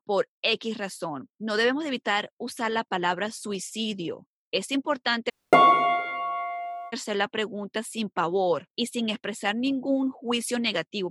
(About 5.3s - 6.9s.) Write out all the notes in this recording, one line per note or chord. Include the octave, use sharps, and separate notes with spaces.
F5 C#6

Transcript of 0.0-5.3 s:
por X razón. No debemos evitar usar la palabra suicidio es importante